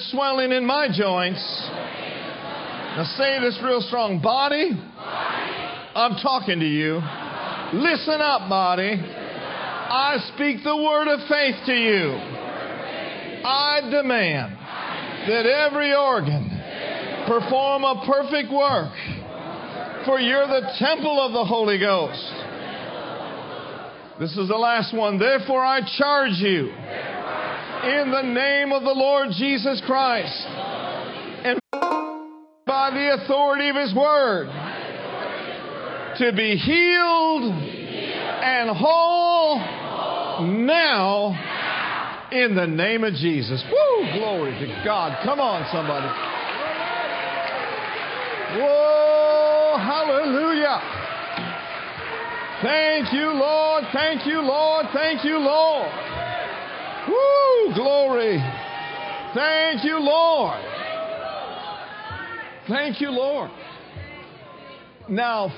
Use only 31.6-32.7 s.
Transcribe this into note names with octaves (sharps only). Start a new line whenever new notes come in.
C#4
F4
D#4